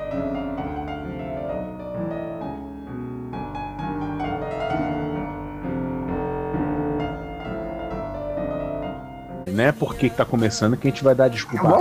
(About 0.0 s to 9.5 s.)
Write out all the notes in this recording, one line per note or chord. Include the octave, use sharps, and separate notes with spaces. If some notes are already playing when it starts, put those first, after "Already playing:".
Already playing: G1 D5 D#5
F2 C#3 E5
F5
D2 F#5
G5
F#5
F5
C3 F3
E5
D5
B1 D#5
D5
A2 E3
D#5
C#2 G#5
B2
G1 G#5
G#5
G2 D#3 G#5
G5
F#5
F1 F5
D#5
E5
F5
D#2 D3 F#5
G1
F2 C3 F3
F1
D#2 D3 F3
A1 F5
F5
A2 F3 E5
F5
G1 E5
D5
D5
F2 D3 F3 D#5
D#5
E5
C2 F5
C3 F3